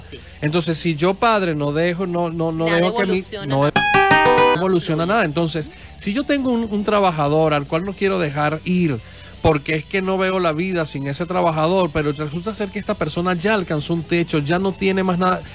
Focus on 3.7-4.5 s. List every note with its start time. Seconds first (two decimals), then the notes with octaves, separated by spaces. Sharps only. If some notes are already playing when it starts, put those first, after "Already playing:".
3.76 G#5
3.94 G4
4.11 D#4
4.25 B3
4.38 B4